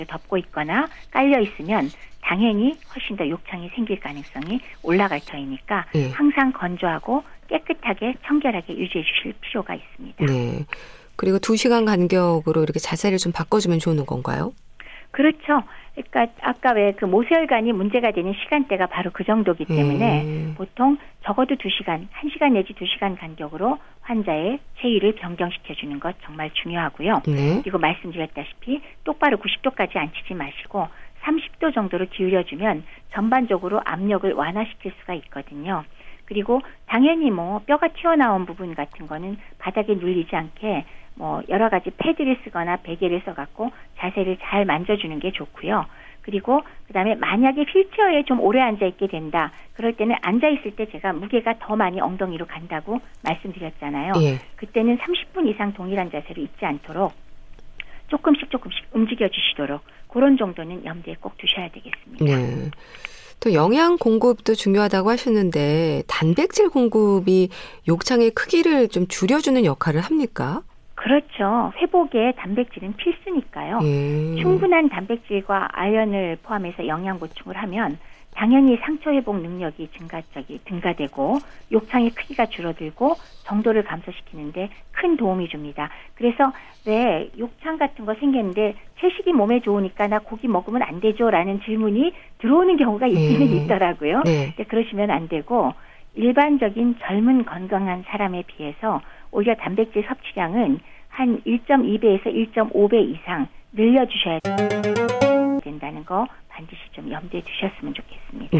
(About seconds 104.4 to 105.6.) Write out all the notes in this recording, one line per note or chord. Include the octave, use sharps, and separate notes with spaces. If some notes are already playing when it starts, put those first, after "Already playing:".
G3
G#3
G#3
G#3
A#3
B3
C#4